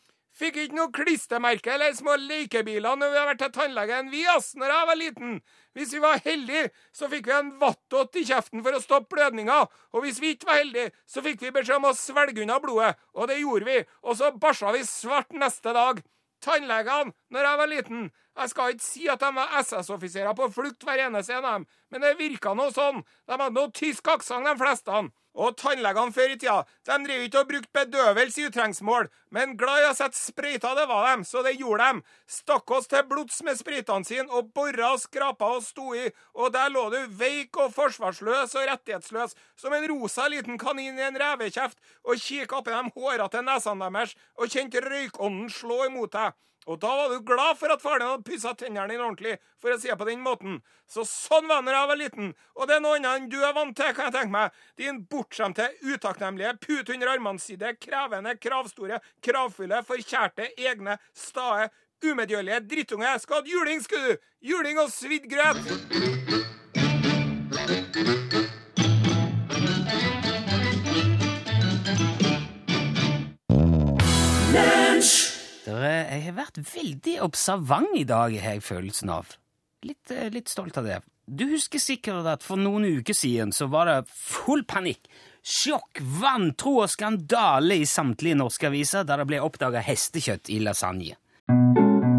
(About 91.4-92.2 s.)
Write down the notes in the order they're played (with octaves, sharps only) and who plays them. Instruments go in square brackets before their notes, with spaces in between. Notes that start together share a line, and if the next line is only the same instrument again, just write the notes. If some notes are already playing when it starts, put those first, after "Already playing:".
[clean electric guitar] B2
G#3 C#4 F#4 A4
B2